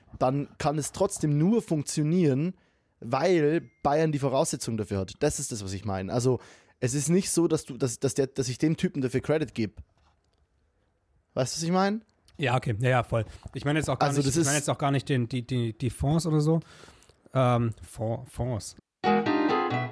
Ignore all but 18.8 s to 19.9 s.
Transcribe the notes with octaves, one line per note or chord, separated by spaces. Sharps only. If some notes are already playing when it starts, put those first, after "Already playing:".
E2 G#3 A#3 F#4
D4 D#4 F4 G4
B3 C4 F4 G#4 A4
B2 E5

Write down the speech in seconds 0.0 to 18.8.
dann kann es trotzdem nur funktionieren, weil Bayern die Voraussetzung dafür hat. Das ist das, was ich meine. Also es ist nicht so, dass du, dass, dass, der, dass ich dem Typen dafür Credit gebe. Weißt du, was ich meine? Ja, okay, ja, ja, voll. Ich meine jetzt auch gar Also nicht, ich meine jetzt auch gar nicht den, die, die, die Fonds oder so. Ähm, Fonds, Fonds.